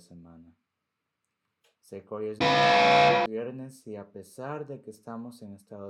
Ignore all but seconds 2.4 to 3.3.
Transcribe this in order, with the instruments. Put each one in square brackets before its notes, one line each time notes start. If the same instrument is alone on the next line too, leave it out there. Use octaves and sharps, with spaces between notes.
[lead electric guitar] F4 B4